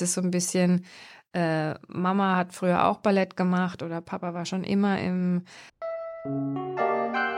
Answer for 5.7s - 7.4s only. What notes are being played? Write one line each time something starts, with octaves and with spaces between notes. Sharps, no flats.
E5
C#3
F#4
A#3 G4 D5 D#5 F5 A5
F#5 G5 C6 E6 F#6 G6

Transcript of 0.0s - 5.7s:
es so ein bisschen, äh, Mama hat früher auch Ballett gemacht oder Papa war schon immer im